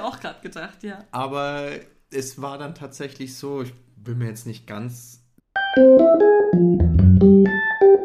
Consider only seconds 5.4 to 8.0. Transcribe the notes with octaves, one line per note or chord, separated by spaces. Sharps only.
G5
C4
E4
G#4
F3
E2
F#2
G3
A5
G4